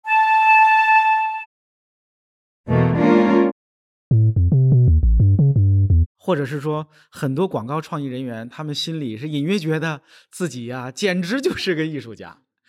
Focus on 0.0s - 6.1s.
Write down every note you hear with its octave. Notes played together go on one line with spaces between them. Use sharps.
A5
E2 B2 A3 A#3
G#3 A#3 C#4 D4 F4 A#4
A2
F2
C3
B2
D#2
A1
G2
C#3
G2
E2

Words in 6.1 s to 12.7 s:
或者是说，很多广告创意人员，他们心里是隐约觉得自己呀，简直就是个艺术家，